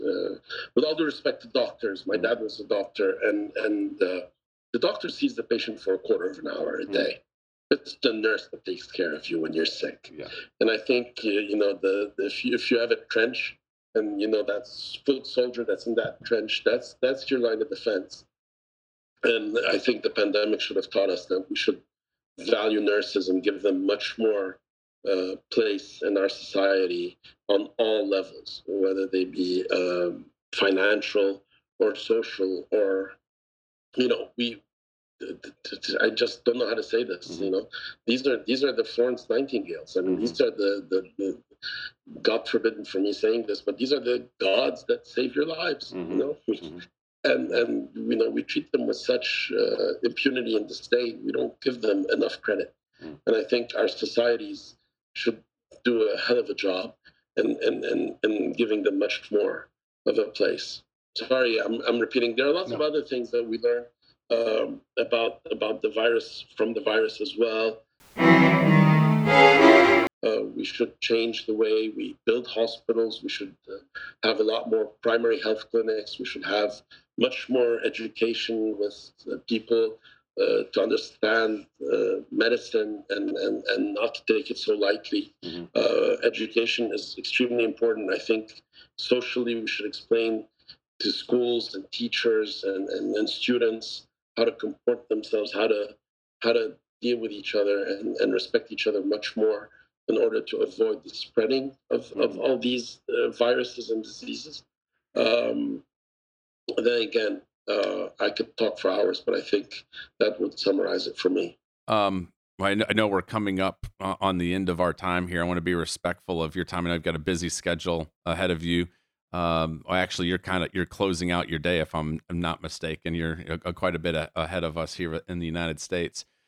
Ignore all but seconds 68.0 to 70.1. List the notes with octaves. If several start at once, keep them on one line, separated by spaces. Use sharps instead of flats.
D#3 E3 F#3 C4 E4
D#3 G3
A3
C#4 G#4 A4 B4 F5
C#4 E4 F4 G4 A#4